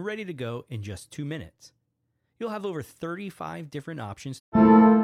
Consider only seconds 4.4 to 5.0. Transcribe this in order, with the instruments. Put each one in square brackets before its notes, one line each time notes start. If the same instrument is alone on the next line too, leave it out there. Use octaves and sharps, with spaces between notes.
[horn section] F3 A#3 E4 A4 [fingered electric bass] A3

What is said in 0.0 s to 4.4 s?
ready to go in just two minutes. You'll have over 35 different options